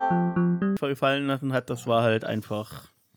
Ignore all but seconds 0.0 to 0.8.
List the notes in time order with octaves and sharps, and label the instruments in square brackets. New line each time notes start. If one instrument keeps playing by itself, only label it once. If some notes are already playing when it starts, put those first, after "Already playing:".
Already playing: [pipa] A3 C4 G4
[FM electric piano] F3
F3
G3